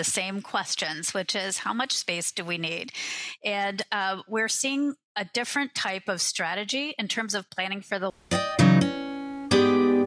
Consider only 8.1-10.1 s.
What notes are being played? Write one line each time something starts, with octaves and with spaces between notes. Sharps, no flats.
D5 D#5 F#5 G5
C#3 E3 F#3 D#4
C#4
G#2 B3 G4 G#4 D5 G5